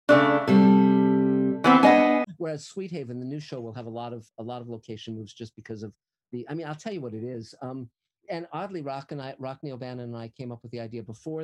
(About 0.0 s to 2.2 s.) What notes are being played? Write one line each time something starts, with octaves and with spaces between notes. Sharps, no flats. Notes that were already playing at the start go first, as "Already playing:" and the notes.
C#3 A3 D4
C3 G3 A4
E3 B3 C4
B3 D4 D#5 F#5 G#5